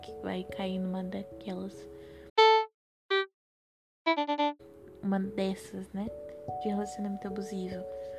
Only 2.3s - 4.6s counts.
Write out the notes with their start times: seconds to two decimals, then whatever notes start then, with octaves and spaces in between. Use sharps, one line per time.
2.38 A4
3.11 G4
4.07 E4
4.18 D4
4.28 D4
4.39 D4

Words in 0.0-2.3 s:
vai cair numa daquelas,